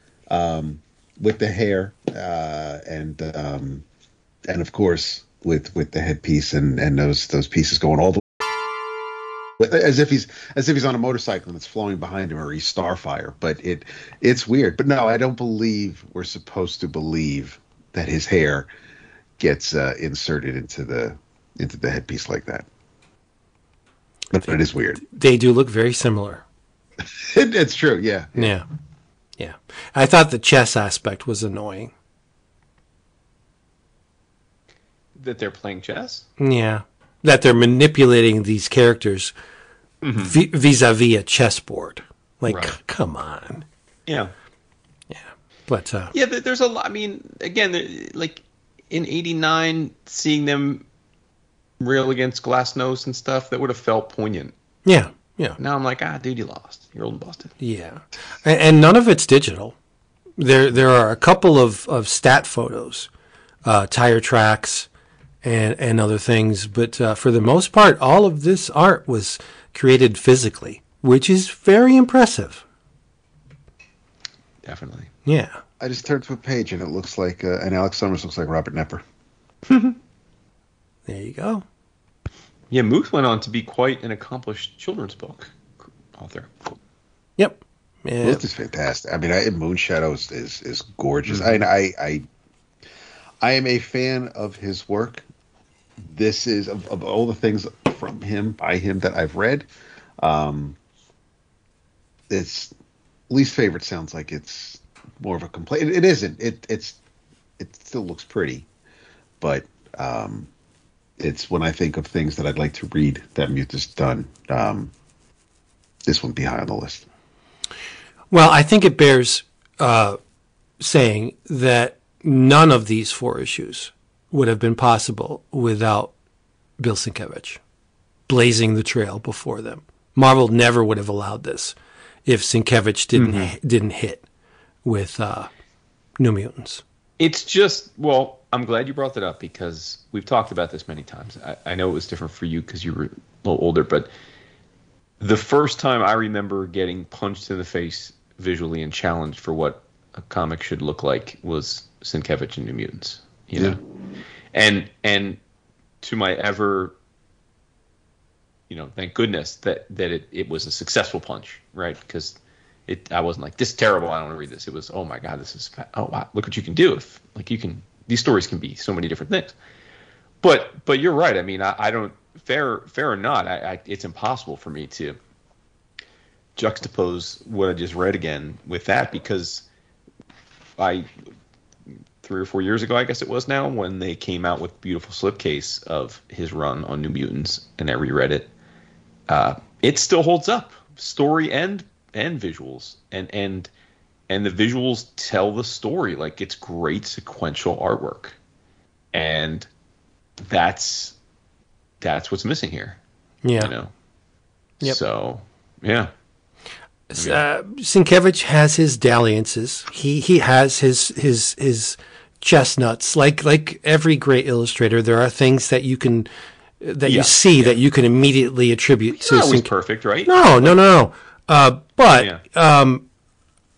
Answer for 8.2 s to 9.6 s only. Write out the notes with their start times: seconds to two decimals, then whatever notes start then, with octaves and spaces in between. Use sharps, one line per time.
8.40 A4 B5 C6 D6 F6